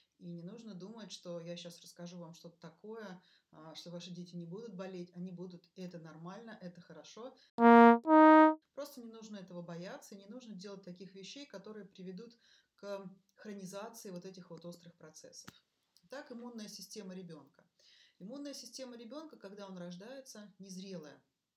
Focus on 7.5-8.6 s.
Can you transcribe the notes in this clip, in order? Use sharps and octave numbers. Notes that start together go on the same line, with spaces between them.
A#3
D#4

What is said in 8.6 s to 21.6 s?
Просто не нужно этого бояться. Не нужно делать таких вещей, которые приведут к хронизации вот этих вот острых процессов. Так иммунная система ребенка. Иммунная система ребенка, когда он рождается, незрелая.